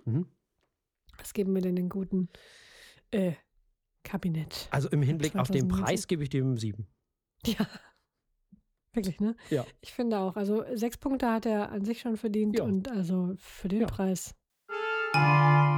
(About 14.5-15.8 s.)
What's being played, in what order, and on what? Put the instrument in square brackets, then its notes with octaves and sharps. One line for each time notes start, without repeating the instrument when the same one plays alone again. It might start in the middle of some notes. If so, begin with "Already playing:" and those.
[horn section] G#4 A4 [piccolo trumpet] F6
[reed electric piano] D3 [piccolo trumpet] F4 [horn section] D5 B5 C6 [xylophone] G#5